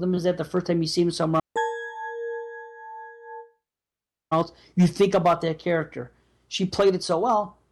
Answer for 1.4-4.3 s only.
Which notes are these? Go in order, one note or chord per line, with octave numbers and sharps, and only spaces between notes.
A#4 A5 G#6